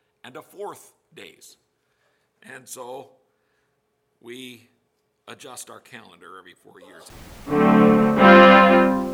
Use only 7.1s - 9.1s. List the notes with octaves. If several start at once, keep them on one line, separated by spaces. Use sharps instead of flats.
D3 F#3 A3 C4
G3 C4 F4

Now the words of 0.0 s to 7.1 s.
and a fourth days. And so we adjust our calendar every four years.